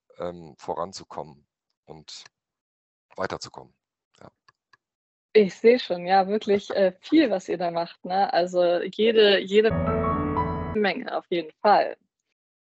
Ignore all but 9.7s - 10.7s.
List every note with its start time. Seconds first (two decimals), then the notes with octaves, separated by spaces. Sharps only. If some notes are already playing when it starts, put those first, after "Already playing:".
Already playing: F#1 E2 C#5
9.87 A3 E6
10.03 C#6
10.11 D3
10.36 E2 B5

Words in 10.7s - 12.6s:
Menge auf jeden Fall.